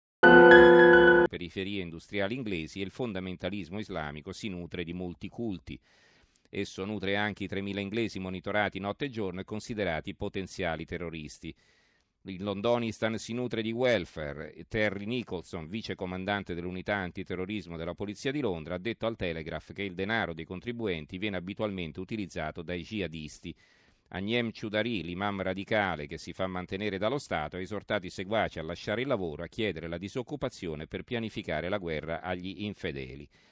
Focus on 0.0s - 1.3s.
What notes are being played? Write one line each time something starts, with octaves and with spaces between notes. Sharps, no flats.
F3 B3 F#6
G#6
G#6
F#6
F#6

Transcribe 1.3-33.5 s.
periferie industriali inglesi e il fondamentalismo islamico si nutre di multiculti. Esso nutre anche i 3.000 inglesi monitorati notte e giorno e considerati potenziali terroristi. Il Londonistan si nutre di welfare. Terry Nicholson, vice comandante dell'unità antiterrorismo della Polizia di Londra, ha detto al Telegraph che il denaro dei contribuenti viene abitualmente utilizzato dai jihadisti. Agnem Ciudari, l'imam radicale che si fa mantenere dallo Stato, ha esortato i seguaci a lasciare il lavoro, a chiedere la disoccupazione per pianificare la guerra agli infedeli.